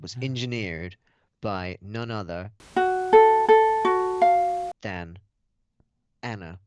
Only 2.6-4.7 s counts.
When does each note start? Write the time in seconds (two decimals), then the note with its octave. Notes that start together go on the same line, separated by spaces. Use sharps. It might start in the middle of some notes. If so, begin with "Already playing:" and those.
2.76 F#4
3.13 A4
3.49 A4
3.85 F#4
4.22 F5